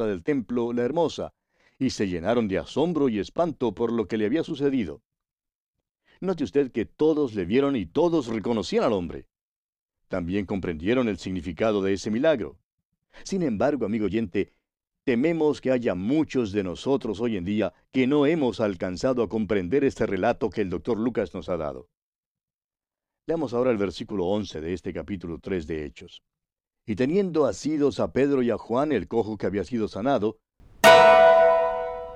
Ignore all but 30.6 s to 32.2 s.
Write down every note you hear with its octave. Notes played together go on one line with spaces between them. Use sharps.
B4 E5 F#5 A#5 D6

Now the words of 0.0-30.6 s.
del templo, la hermosa, y se llenaron de asombro y espanto por lo que le había sucedido. Note usted que todos le vieron y todos reconocían al hombre. También comprendieron el significado de ese milagro. Sin embargo, amigo oyente, Tememos que haya muchos de nosotros hoy en día que no hemos alcanzado a comprender este relato que el doctor Lucas nos ha dado. Leamos ahora el versículo 11 de este capítulo 3 de Hechos. Y teniendo asidos a Pedro y a Juan el cojo que había sido sanado,